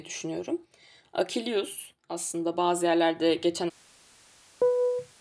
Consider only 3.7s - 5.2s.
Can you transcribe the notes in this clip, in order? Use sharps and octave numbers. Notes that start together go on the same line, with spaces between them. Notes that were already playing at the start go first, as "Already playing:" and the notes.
B4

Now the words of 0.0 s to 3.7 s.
düşünüyorum. Akilius aslında bazı yerlerde geçen